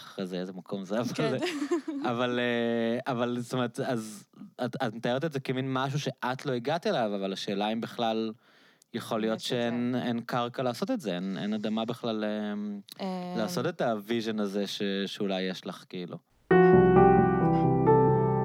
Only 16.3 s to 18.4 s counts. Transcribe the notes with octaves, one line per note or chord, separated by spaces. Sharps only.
F3 F#4
C2
C2 G4
C2
E3
C3
C3 A4
C3